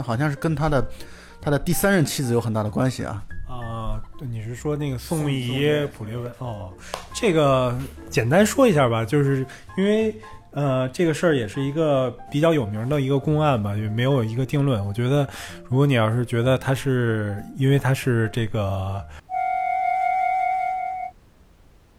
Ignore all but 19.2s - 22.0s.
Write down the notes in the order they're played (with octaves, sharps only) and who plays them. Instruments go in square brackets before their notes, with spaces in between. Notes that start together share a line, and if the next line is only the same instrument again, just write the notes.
[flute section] F5 F#5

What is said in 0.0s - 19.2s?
好像是跟他的他的第三任妻子有很大的关系啊。啊、对你是说那个宋宋轶轶普列文？哦，这个简单说一下吧，就是因为呃，这个事儿也是一个比较有名的一个公案吧，也没有一个定论。我觉得，如果你要是觉得他是因为他是这个